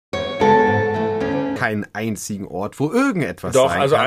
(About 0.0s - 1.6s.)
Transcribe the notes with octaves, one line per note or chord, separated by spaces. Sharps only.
E2 C#5
C#3 G#3 B3 A4
G#2
E3 A3
D2 C#4